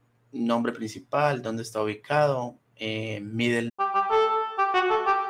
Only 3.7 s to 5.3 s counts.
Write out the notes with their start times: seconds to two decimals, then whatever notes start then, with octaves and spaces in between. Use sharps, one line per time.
3.79 G4
3.95 G4
4.11 A4
4.58 G4
4.74 F#4
4.90 A4
5.06 G4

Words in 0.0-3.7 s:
nombre principal, dónde está ubicado, middle